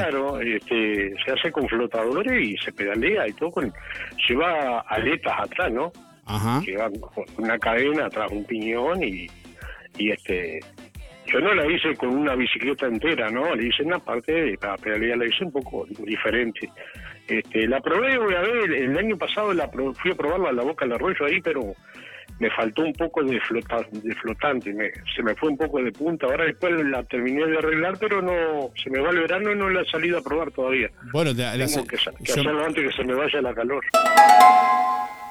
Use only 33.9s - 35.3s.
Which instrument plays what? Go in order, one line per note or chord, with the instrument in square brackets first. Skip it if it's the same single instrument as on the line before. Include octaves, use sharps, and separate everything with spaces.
[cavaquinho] E5
B5
G#5
F#5
C6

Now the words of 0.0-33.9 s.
Claro, este, se hace con flotadores y se pedalea y todo. Con, lleva aletas atrás, ¿no? Ajá. Lleva con una cadena atrás, un piñón y, y este. Yo no la hice con una bicicleta entera, ¿no? Le hice una parte de para pedalear, la hice un poco diferente. Este, la probé, voy a ver, el año pasado la pro- fui a probarla a la boca del arroyo ahí, pero me faltó un poco de, flota, de flotante, me- se me fue un poco de punta. Ahora después la terminé de arreglar, pero no se me va el verano y no la he salido a probar todavía. Bueno, te- la- Tengo que, que yo- hacerlo antes que se me vaya la calor.